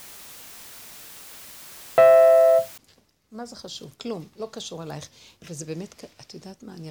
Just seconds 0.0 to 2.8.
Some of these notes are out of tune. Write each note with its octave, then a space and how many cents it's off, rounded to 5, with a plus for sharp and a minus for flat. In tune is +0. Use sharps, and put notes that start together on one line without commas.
C5 +0 E5 +0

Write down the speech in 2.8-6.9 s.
מה זה חשוב? כלום, לא קשור אלייך. וזה באמת, את יודעת מה, אני